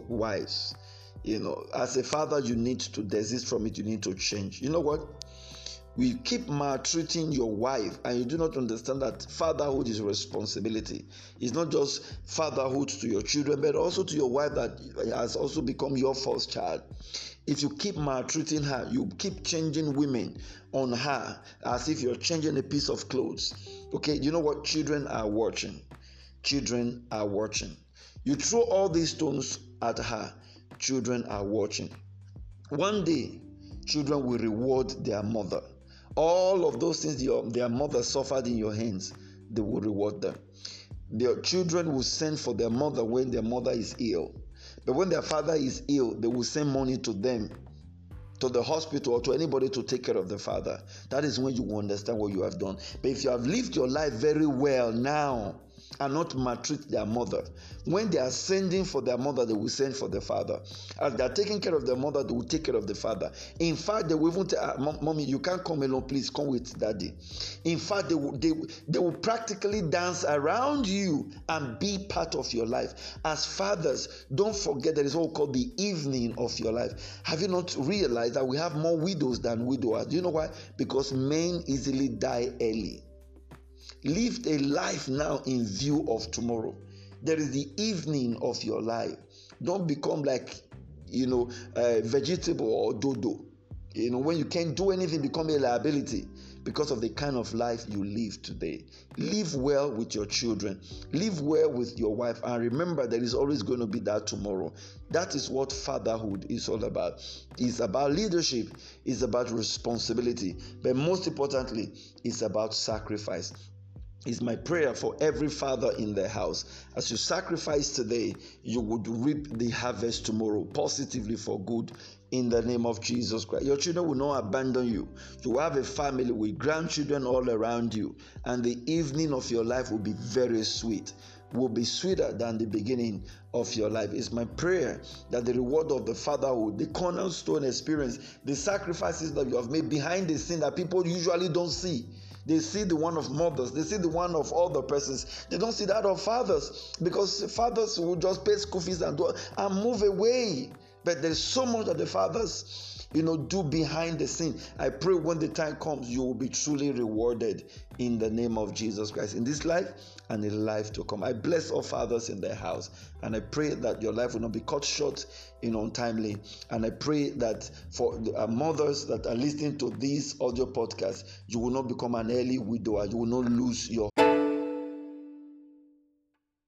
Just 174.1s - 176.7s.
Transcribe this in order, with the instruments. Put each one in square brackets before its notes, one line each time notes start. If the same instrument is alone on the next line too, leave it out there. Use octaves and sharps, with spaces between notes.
[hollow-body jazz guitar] D4 A4 B4 E5 A5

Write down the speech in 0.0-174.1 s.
wives you know as a father you need to desist from it. You need to change. You know what we keep maltreating your wife and you do not understand that fatherhood is responsibility. It's not just fatherhood to your children but also to your wife that has also become your first child. If you keep maltreating her you keep changing women on her as if you're changing a piece of clothes. Okay you know what? Children are watching. Children are watching. You throw all these stones at her children are watching. One day children will reward their mother all of those things your, their mother suffered in your hands, they will reward them. Their children will send for their mother when their mother is ill. But when their father is ill, they will send money to them, to the hospital, or to anybody to take care of the father. That is when you will understand what you have done. But if you have lived your life very well now, and not maltreat their mother. When they are sending for their mother, they will send for the father. As they are taking care of their mother, they will take care of the father. In fact, they will even tell, ah, Mommy, you can't come alone, please come with daddy. In fact, they will, they, they will practically dance around you and be part of your life. As fathers, don't forget there is what called the evening of your life. Have you not realized that we have more widows than widowers? Do you know why? Because men easily die early. Live a life now in view of tomorrow. There is the evening of your life. Don't become like, you know, a vegetable or dodo. You know, when you can't do anything, become a liability because of the kind of life you live today. Live well with your children, live well with your wife, and remember there is always going to be that tomorrow. That is what fatherhood is all about. It's about leadership, it's about responsibility, but most importantly, it's about sacrifice is my prayer for every father in the house. As you sacrifice today, you would reap the harvest tomorrow positively for good in the name of Jesus Christ. Your children will not abandon you. You will have a family with grandchildren all around you, and the evening of your life will be very sweet. Will be sweeter than the beginning of your life. It's my prayer that the reward of the fatherhood, the cornerstone experience, the sacrifices that you have made behind the scene that people usually don't see they see the one of mothers, they see the one of other persons. They don't see that of fathers because fathers will just pay school fees and, do, and move away. But there's so much that the fathers, you know, do behind the scene. I pray when the time comes, you will be truly rewarded in the name of Jesus Christ in this life and in life to come. I bless all fathers in their house and I pray that your life will not be cut short in untimely. And I pray that for uh, mothers that are listening to this audio podcast, you will not become an early widower. You will not lose your